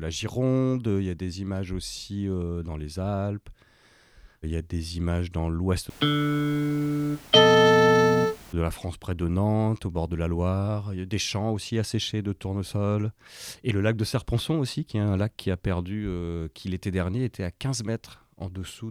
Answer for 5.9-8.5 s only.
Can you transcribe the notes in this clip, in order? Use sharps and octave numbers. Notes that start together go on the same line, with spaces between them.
D3
F2 B2 A4 D#5